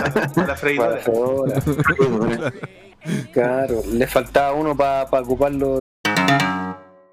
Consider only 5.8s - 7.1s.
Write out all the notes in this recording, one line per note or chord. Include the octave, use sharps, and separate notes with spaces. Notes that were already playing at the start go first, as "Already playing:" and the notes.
G#2
F#2
C#3
F#2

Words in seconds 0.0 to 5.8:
Para la freidora. ahora. Claro, le faltaba uno para ocuparlo